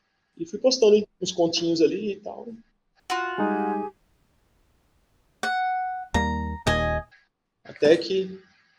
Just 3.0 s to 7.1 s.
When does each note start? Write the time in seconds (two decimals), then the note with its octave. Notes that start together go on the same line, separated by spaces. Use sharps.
3.10 F4 F#4
3.38 G3 G#3 D#4 G4 G#4 G#5
5.43 F#5
6.14 D#2 G3 A#3 A#5
6.67 D#1 D#2 A#2 D#5 G#5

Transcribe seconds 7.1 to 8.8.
Até que